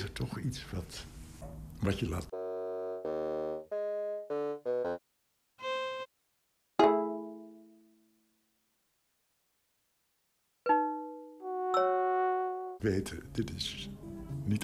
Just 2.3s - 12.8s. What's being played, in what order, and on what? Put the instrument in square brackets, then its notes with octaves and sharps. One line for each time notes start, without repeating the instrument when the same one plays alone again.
[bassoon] F#2
D#2
G#3
D3
B2
F2
[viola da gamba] C5
[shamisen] A3 G#4 [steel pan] E4
[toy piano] D#4 B4
[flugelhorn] F#4
[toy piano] C#5 E6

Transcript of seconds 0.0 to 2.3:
er toch iets wat, wat je laat